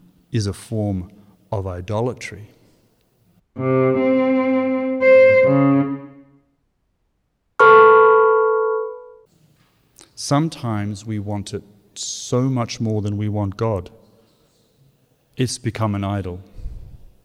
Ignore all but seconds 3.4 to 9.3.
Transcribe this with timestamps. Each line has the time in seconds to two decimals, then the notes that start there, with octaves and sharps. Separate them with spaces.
3.58 C3
4.00 C4
5.02 C5
5.45 C#3
7.59 A4 B4 A5 B5 C#6 F6